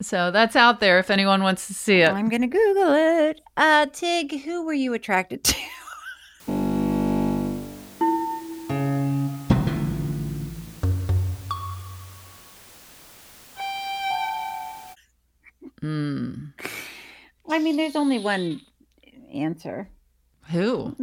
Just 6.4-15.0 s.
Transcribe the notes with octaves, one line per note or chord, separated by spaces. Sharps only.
G1
E4
C#3
B2 D3 F#3 A3
A1 D3 E3 F3
F#2
F#2
C#6
G5
F#5 A5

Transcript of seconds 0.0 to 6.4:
So that's out there if anyone wants to see it. I'm going to Google it. Uh, Tig, who were you attracted to?